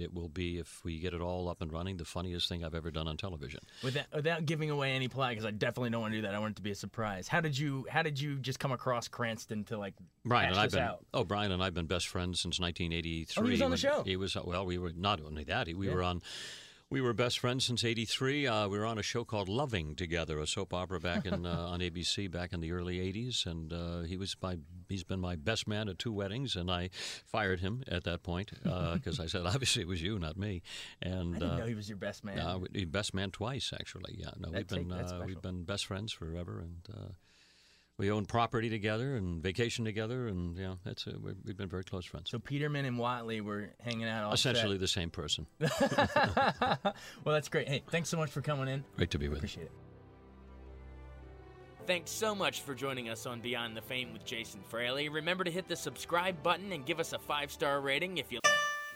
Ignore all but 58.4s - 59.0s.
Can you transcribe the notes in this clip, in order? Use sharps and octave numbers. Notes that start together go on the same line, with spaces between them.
D5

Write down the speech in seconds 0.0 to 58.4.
it will be if we get it all up and running, the funniest thing I've ever done on television. Without, without giving away any plot, because I definitely don't want to do that. I want it to be a surprise. How did you How did you just come across Cranston to like Bryan and I've been out? oh Bryan and I've been best friends since 1983. Oh, he was on the show. He was well. We were not only that. We yeah. were on we were best friends since '83. Uh, we were on a show called Loving together, a soap opera back in uh, on ABC back in the early '80s, and uh, he was my he's been my best man at two weddings, and I fired him at that point because uh, I said obviously it was you, not me. And I didn't know he was your best man. Uh, best man twice, actually. Yeah, no, we've been uh, we've been best friends forever, and we own property together and vacation together, and yeah, that's a, we've been very close friends. So Peterman and Whatley were hanging out. All essentially set. the same person. well, that's great. Hey, thanks so much for coming in. Great to be with Appreciate you. Appreciate it. Thanks so much for joining us on Beyond the Fame with Jason Fraley. Remember to hit the subscribe button and give us a five star rating if you